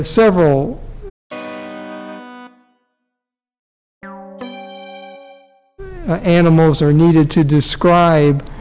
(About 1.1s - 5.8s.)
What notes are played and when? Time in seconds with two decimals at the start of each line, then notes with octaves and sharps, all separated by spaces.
1.31 G3 B3 D#4 B4 C#5
4.03 G3 C#4
4.41 B3 G5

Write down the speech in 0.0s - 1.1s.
several